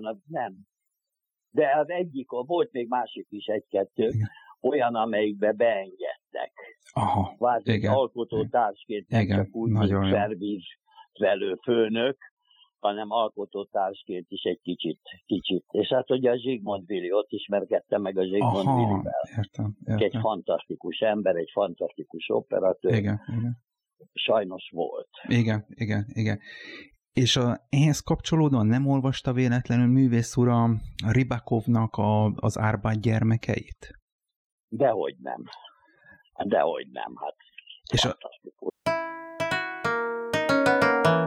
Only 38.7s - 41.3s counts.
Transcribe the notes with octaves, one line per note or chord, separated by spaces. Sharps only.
E4
E4
F#4
A#3
D#4
C#4
B3
A#3
E3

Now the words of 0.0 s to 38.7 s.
az nem. De az egyik, volt még másik is egy-kettő, olyan, amelyikbe beengedtek. Aha, Vált igen. alkotótársként, nem igen, csak úgy, mint szervizvelő főnök, hanem alkotótársként is egy kicsit, kicsit. És hát ugye a Zsigmond Vili, ott ismerkedtem meg a Zsigmond Vilivel. Értem, értem. Egy fantasztikus ember, egy fantasztikus operatőr. Igen, igen sajnos volt. Igen, igen, igen. És a, ehhez kapcsolódóan nem olvasta véletlenül művész ura Ribakovnak a, az Árbát gyermekeit? Dehogy nem. Dehogy nem, hát és. A,